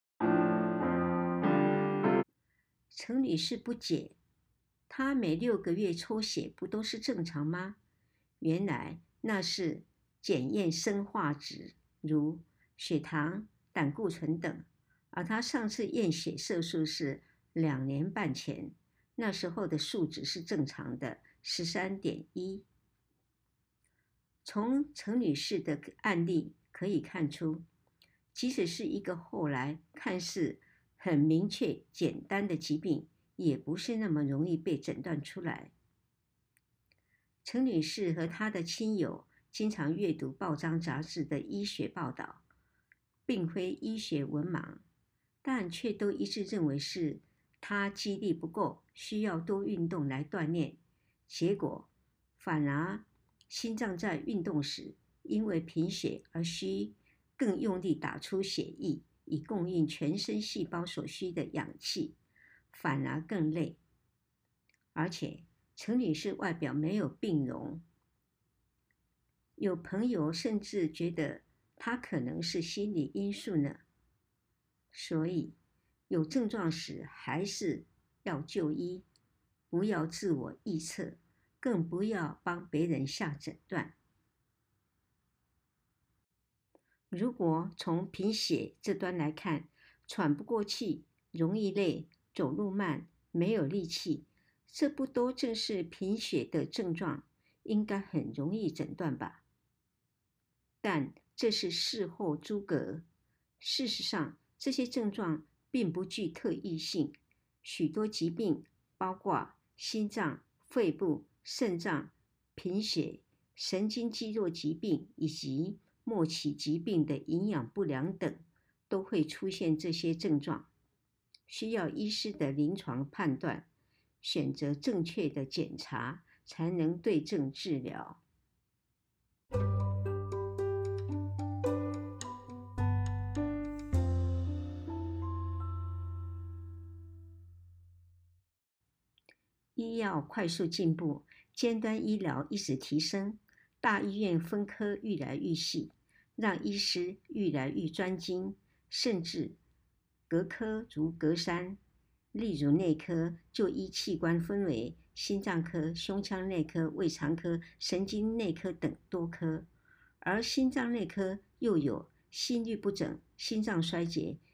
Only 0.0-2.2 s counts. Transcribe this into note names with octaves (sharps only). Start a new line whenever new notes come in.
A2 F3 D4
F2 F3 C4
D3 G3 D4 F4
C3 G3 F4 A4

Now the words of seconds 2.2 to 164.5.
陈女士不解，她每六个月抽血不都是正常吗？原来那是检验生化值，如血糖、胆固醇等。而她上次验血色素是两年半前，那时候的数值是正常的，十三点一。从陈女士的案例可以看出，即使是一个后来看似很明确、简单的疾病，也不是那么容易被诊断出来。陈女士和她的亲友经常阅读报章杂志的医学报道，并非医学文盲，但却都一致认为是她肌力不够，需要多运动来锻炼。结果反而心脏在运动时，因为贫血而需更用力打出血液。以供应全身细胞所需的氧气，反而更累。而且陈女士外表没有病容，有朋友甚至觉得她可能是心理因素呢。所以有症状时还是要就医，不要自我臆测，更不要帮别人下诊断。如果从贫血这端来看，喘不过气，容易累，走路慢，没有力气。这不都正是贫血的症状？应该很容易诊断吧？但这是事后诸葛。事实上，这些症状并不具特异性。许多疾病，包括心脏、肺部、肾脏、贫血、神经肌肉疾病以及末期疾病的营养不良等，都会出现这些症状，需要医师的临床判断。选择正确的检查，才能对症治疗。医药快速进步，尖端医疗一直提升，大医院分科愈来愈细，让医师愈来愈专精，甚至隔科如隔山。例如内科就医器官分为心脏科、胸腔内科、胃肠科、神经内科等多科，而心脏内科又有心律不整、心脏衰竭、